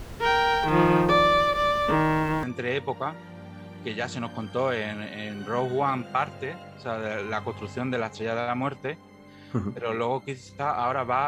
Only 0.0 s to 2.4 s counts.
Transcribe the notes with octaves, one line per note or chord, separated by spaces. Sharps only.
A#4 G5
D#3 F3
D5
D5
D#3